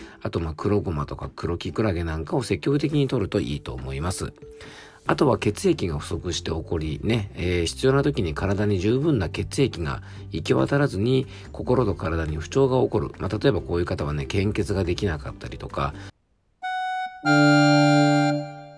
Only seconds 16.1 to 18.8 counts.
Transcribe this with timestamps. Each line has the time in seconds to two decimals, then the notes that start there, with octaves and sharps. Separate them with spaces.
16.63 F#5
17.26 D3 D4 F5 G5 F6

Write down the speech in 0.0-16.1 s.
あと、まあ、黒ごまとか黒キクラゲなんかを積極的に摂るといいと思います。あとは血液が不足して起こりね、えー、必要な時に体に十分な血液が行き渡らずに心と体に不調が起こる。まあ、例えばこういう方はね、献血ができなかったりとか、